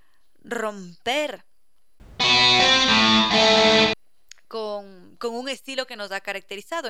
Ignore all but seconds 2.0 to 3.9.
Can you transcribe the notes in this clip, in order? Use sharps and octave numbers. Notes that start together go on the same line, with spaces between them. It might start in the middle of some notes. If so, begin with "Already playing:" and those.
B3 F#4
C4
A2
G#2 A3